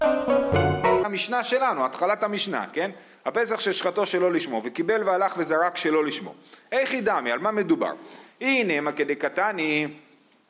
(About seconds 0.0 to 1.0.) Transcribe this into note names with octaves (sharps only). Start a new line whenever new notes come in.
C4 D4 D#4
B3 C#4
F#2 D3 F4 F#5
F#3 F#4 A#4 B4 E5